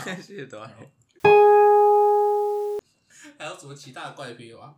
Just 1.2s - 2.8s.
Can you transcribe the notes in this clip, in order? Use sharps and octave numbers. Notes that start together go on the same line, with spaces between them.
G#4 G#5